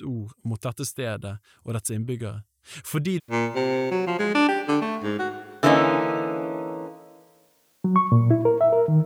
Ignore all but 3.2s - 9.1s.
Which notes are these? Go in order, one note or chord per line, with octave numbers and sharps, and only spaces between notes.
A#2
C3
F#3
F3
G#3
D4
G4
D3
A3
G#2
F#4
D3 E3 A#3 B3 C#4 D#4
F#3
C#6
A#2
E4
A#4
E5
A#4
D#3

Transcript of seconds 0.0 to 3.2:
ord mot dette stedet og dets innbyggere, fordi